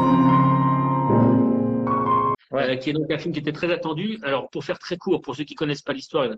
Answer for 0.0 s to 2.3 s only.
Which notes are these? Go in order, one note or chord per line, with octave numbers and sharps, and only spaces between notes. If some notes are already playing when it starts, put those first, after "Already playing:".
Already playing: C#3 F3 C4 A#5 C6
C6
A#2 G#3 C4
C#6
C6